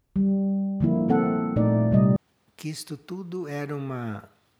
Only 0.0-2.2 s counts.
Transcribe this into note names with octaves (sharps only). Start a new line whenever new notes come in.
G3
D3 F3 A#3 E4
A#3 C4 A4 F#5
A#2 A3 D#4 D5
C3 G3 D#5